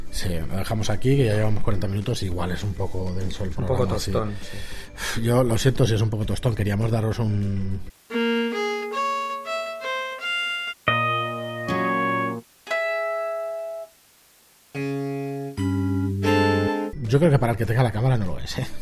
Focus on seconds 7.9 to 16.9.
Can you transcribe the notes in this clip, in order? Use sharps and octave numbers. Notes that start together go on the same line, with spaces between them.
A#3
G#4
C#5
E5
C5
F5
A#2 D#5
F#3 C#4 C#5
G#4 E5
C#3
G2 C#4 B5
G#3 C4 D4 A4 A5 A#5